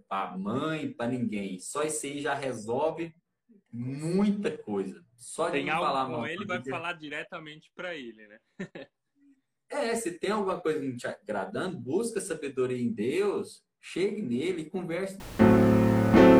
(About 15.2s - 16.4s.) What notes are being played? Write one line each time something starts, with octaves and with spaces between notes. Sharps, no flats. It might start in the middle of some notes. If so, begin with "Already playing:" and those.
A1 A2 F#3 A3 C4
A1 A2 F#3 A3 C4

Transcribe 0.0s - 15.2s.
para a mãe, para ninguém. Só isso aí já resolve muita coisa. Só tem de algo falar mal. Ele vai falar diretamente para ele, né? é, se tem alguma coisa te agradando, busca sabedoria em Deus, chegue nele e converse